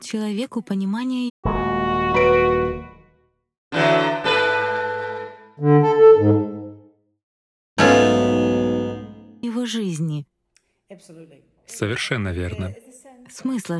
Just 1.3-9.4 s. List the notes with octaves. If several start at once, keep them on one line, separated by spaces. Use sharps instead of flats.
D#1 G#3 A#3 F#4
F#3 B4 D7
D3 E3 F#3
G#2 A4 B4
D3
A4
A4
G#2
B1 G#2 A3 B3 C#4 F4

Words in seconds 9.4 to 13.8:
его жизни, Совершенно верно. смысла